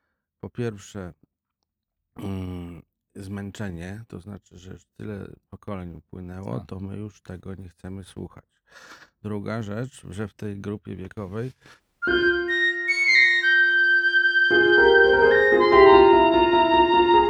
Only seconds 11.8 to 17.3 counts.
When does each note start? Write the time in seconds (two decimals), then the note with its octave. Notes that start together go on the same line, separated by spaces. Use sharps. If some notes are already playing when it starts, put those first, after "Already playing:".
12.02 F6
12.07 F4 G6
12.48 A#6
12.88 C#7
13.07 C7
13.15 A#6
13.43 G6
14.51 F4 G#4
14.78 G4 A#4
15.04 C5
15.13 A#4
15.22 G#4 C5
15.31 A#6
15.52 F4 G#4
15.59 C6
15.72 E4 G4
15.86 A#5
15.93 F4
16.13 E4
16.34 F4
16.53 E4
16.74 F4
16.94 F4
17.14 G#4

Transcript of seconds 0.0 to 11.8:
po pierwsze mm, zmęczenie, to znaczy, że już tyle pokoleń upłynęło, Tak. to my już tego nie chcemy słuchać. Druga rzecz, że w tej grupie wiekowej